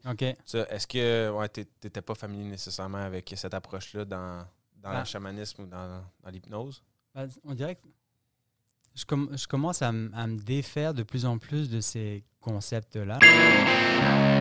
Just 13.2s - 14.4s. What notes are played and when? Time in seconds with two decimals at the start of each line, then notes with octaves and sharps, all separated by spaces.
13.22 A#2 E3 G#6 C7 F7
13.50 G#2 C3
13.66 A#2 C4
14.01 C#2